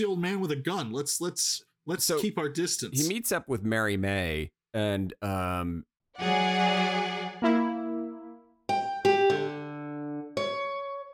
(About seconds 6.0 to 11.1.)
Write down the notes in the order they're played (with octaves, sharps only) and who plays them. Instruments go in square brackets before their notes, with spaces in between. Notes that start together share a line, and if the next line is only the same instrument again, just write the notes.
[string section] F#3 G#4 D5 F#5
[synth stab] A#3 E4
[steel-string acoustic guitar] G5
G4
D3
C#5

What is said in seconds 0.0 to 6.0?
old man with a gun. Let's let's let's So, keep our distance. He meets up with Mary May and um